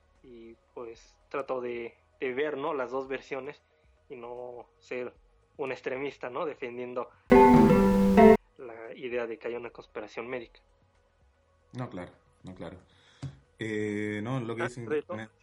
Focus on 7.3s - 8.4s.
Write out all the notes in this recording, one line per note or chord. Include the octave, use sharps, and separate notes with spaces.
B3 G4 A5
D#2 A2
G3 B4
A3 G4 F5 A#5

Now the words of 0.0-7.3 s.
y pues trato de, de ver ¿no? las dos versiones y no ser un extremista, ¿no? Defendiendo